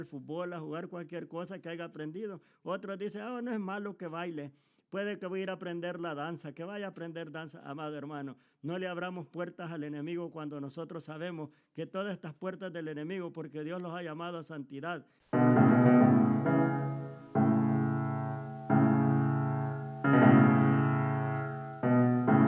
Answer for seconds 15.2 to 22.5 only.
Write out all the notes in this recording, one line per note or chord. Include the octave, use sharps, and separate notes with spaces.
B2 D3
A2 C#3
B2
B2
A2 C#3
C#3 E3
A2 C#3
A2 C#3
C#3
B2
A2 C#3
B2
A2 C#3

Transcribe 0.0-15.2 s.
el fútbol, a jugar cualquier cosa que haya aprendido. Otros dicen, oh, no es malo que baile. Puede que vaya a ir a aprender la danza, que vaya a aprender danza, amado hermano. No le abramos puertas al enemigo cuando nosotros sabemos que todas estas puertas del enemigo, porque Dios los ha llamado a santidad.